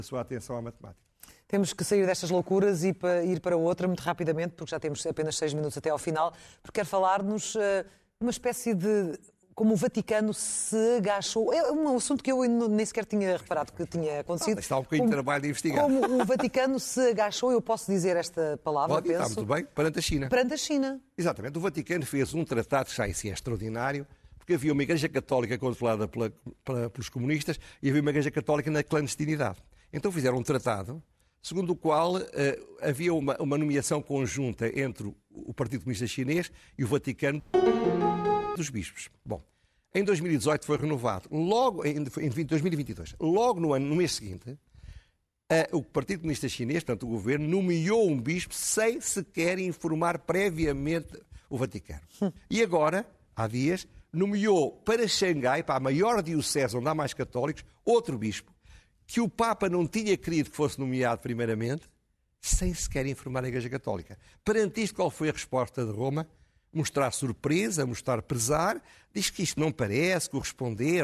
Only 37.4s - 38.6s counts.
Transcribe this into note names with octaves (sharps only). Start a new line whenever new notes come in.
F#4
A#3
F3
G#4
G#4